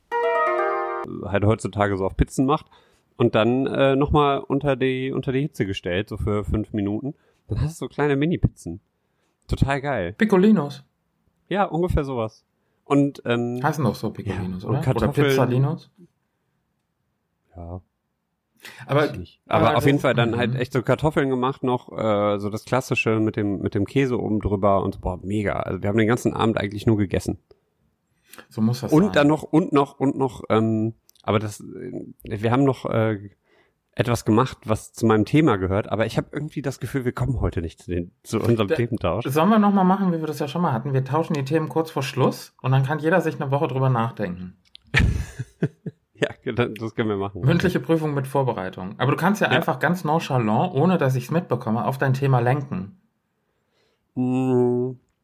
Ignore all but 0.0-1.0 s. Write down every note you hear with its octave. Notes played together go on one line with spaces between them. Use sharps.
A#4
E5
D#5
F4
G4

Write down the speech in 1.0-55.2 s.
halt heutzutage so auf Pizzen macht und dann äh, nochmal unter die, unter die Hitze gestellt, so für fünf Minuten. Dann hast du so kleine Mini-Pizzen. Total geil. Piccolinos. Ja, ungefähr sowas. Und, ähm, Heißen doch so Piccolinos, Ja, oder? Oder. Pizzalinos? ja, Aber. Aber aber auf jeden Fall dann mhm. halt echt so Kartoffeln gemacht noch, äh, so das klassische mit dem mit dem Käse oben drüber und boah, mega. Also wir haben den ganzen Abend eigentlich nur gegessen. so muss das sein. Und dann noch und noch und noch ähm, aber das äh, wir haben noch äh, etwas gemacht, was zu meinem Thema gehört, aber ich habe irgendwie das Gefühl, wir kommen heute nicht zu, den, zu unserem Da- Thementausch. Sollen wir nochmal machen, wie wir das ja schon mal hatten? Wir tauschen die Themen kurz vor Schluss und dann kann jeder sich eine Woche drüber nachdenken. Ja, das können wir machen. Mündliche Prüfung mit Vorbereitung. Aber du kannst ja, Ja. einfach ganz nonchalant, ohne dass ich es mitbekomme, auf dein Thema lenken. Mm,